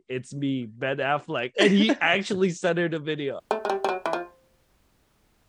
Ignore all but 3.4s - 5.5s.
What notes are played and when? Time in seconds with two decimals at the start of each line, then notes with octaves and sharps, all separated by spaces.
3.51 A3
3.65 G#3
3.70 G3
3.84 G3
3.89 F#3
4.06 E3
4.13 F3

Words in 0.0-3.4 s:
It's me, Ben Affleck. And he actually sent her the video.